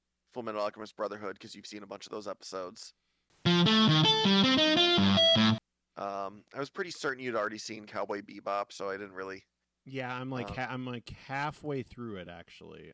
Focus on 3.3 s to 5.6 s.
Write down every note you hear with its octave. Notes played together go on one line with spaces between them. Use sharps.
F3
A3
D#3
A4
G3
C4
D#4
F4
G2
E5
A2